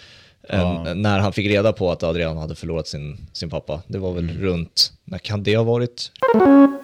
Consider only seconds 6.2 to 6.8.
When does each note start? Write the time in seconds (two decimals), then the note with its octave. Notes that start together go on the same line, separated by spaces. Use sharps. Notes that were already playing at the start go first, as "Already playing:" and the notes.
6.23 C5
6.28 A#4
6.34 A3
6.40 F#4
6.45 C#4